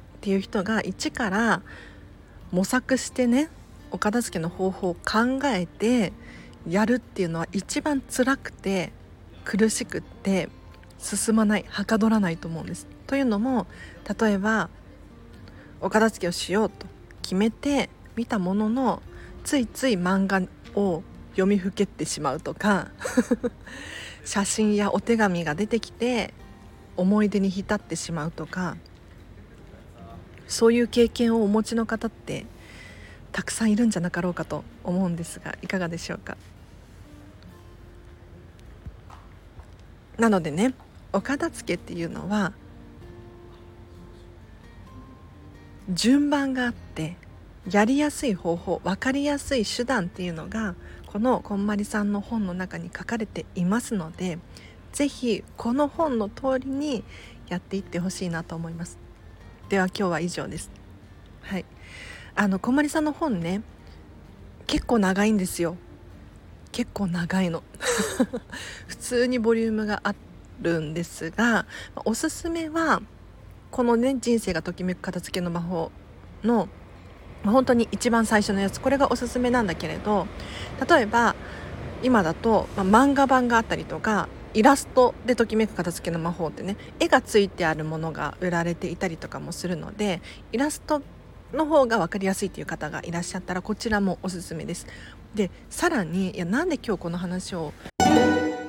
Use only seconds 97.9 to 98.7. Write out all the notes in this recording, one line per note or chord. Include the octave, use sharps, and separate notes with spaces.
F#5
D4
D#4
B4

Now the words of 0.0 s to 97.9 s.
ていう人が一から模索してねお片付けの方法を考えてやるっていうのは一番辛くて苦しくって進まないはかどらないと思うんです。というのも例えばお片付けをしようと決めて見たもののついつい漫画を読みふけってしまうとか写真やお手紙が出てきて思い出に浸ってしまうとかそういう経験をお持ちの方ってたくさんいるんじゃなかろうかと思うんですがいかがでしょうか？なのでねお片付けっていうのは順番があってやりやすい方法分かりやすい手段っていうのがこのこんまりさんの本の中に書かれていますので是非この本の通りにやっていってほしいなと思います。では今日は以上です。はい。あのこまりさんの本ね結構長いんですよ。結構長いの。普通にボリュームがあるんですがおすすめはこのね人生がときめく片付けの魔法の本当に一番最初のやつ。これがおすすめなんだけれど例えば今だと、まあ、漫画版があったりとかイラストでときめく片付けの魔法ってね絵がついてあるものが売られていたりとかもするのでイラストの方が分かりやすいという方がいらっしゃったらこちらもおすすめです。でさらにいやなんで今日この話を